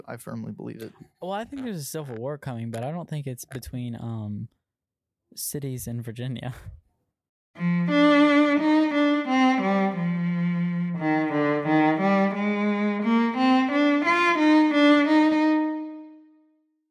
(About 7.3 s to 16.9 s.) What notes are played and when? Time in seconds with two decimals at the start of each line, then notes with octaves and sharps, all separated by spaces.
7.57 F3
7.91 D4
8.60 D#4
8.94 D4
9.28 C4
9.62 G3
9.96 F3
10.98 D#3
11.32 D3
11.67 D#3
12.00 G3
12.35 G#3
13.02 A#3
13.37 C4
13.72 D4
14.05 F4
14.39 D#4
14.74 D4
15.08 D#4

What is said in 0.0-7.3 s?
I firmly believe it. Well, I think there's a civil war coming, but I don't think it's between um cities in Virginia.